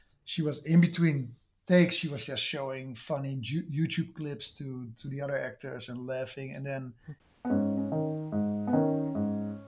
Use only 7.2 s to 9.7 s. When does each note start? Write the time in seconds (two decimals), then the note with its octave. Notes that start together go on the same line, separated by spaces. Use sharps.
7.45 B3
7.50 G#2 C#4
7.77 C#4
7.92 D#3
8.32 G#2
8.67 B3
8.73 D#3 C#4
9.15 G#2